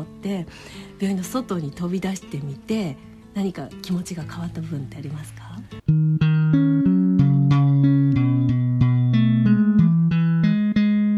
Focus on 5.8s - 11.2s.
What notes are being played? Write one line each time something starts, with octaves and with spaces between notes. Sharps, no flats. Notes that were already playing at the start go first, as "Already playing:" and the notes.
D#3
D#3
C#4
F#3
C#3
C#3
C#4
B2
B2
B2
A3
G#3
E3
E3
G#3
G#3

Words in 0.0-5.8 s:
て病院の外に飛び出してみて何か気持ちが変わった部分ってありますか？